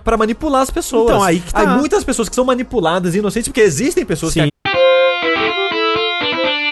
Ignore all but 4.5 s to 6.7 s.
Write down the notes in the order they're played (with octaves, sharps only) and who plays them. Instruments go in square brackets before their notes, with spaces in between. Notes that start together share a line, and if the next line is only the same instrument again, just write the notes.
[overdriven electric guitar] G4
[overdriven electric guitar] F4 [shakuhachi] C5
[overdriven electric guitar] E4 [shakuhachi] B4
[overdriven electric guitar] G4 [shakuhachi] A4
[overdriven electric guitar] F4
[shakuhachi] G4
[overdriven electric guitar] E4 [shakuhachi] A4
[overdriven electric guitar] F4
[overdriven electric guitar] D4 [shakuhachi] B4
[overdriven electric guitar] E4 [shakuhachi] C5
[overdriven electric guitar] D4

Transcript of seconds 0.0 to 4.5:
pra manipular as pessoas. Então, aí que tá. Há muitas pessoas que são manipuladas e inocentes, porque existem pessoas que Sim.